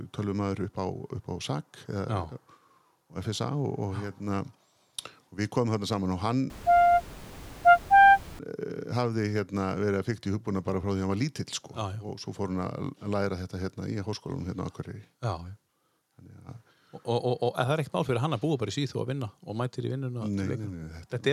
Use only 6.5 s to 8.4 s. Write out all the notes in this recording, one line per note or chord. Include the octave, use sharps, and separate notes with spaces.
F5
F5
G5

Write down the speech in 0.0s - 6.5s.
tölvumæður upp á, á Já. og FSA og, og hérna og við komum þarna saman og hann